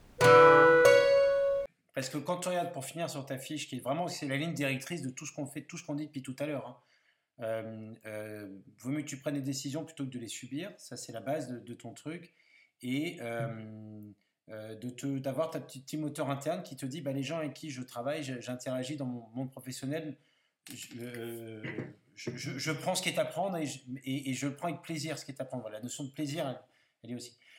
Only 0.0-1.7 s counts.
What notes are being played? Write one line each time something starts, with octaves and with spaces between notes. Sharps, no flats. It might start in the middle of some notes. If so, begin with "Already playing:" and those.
D3 E3 B4
C#5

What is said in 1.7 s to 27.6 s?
parce que quand tu regardes pour finir sur ta fiche, qui est vraiment c'est la ligne directrice de tout ce qu'on fait, tout ce qu'on dit depuis tout à l'heure. Hein, euh, euh, vaut mieux que tu prennes des décisions plutôt que de les subir. Ça, c'est la base de, ton truc. Et euh, euh, d'avoir ta petite petit moteur interne qui te dit bah, les gens avec qui je travaille, j'interagis dans mon monde professionnel, je, prends ce qui est à prendre et je, et, prends avec plaisir, ce qui est à prendre. La notion de plaisir, elle est aussi.